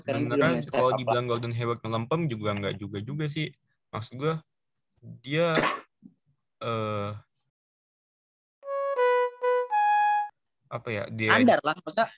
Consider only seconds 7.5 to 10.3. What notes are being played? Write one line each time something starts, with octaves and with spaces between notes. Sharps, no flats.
C#5
B4
B4
G#5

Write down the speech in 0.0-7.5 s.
sekarang Beneran step kalau lah. dibilang Golden Hayward ngelempem juga nggak juga juga sih. Maksud gue dia eh